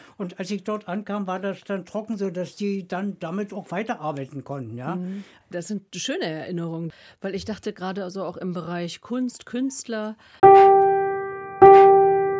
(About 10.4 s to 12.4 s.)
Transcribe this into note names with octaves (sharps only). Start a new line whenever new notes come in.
G4
G4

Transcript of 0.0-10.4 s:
und als ich dort ankam, war das dann trocken, so dass die dann damit auch weiterarbeiten konnten. Ja. Mhm. Das sind schöne Erinnerungen, weil ich dachte gerade also auch im Bereich Kunst, Künstler,